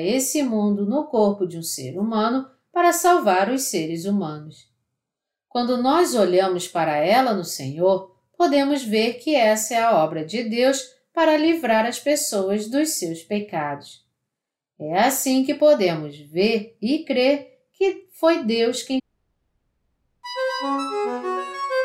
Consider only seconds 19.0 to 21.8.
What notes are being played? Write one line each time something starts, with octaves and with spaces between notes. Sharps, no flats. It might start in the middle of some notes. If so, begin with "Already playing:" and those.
B5
C5
B5
C#4
E6
G#4
B3
F#4
C#5
C#6
C5